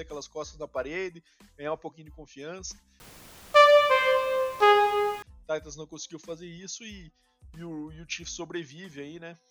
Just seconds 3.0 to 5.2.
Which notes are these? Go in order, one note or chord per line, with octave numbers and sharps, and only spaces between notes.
D5
C5
G#4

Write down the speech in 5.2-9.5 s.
Titans não conseguiu fazer isso e, e, o, e o Chiefs sobrevive aí, né?